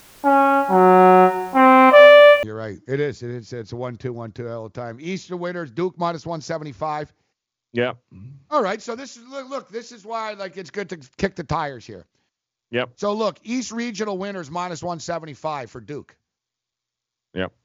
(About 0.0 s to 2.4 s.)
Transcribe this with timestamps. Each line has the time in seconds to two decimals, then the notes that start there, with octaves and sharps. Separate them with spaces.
0.25 C#4
0.71 F#3
1.55 C4
1.92 D5